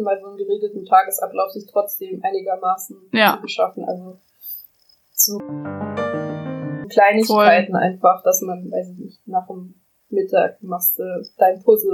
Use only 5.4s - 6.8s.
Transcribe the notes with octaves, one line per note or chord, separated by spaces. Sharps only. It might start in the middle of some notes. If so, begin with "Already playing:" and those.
Already playing: D4 C5
D3
G2
G#3
A#3 D5
D#3
D#3
C4
D3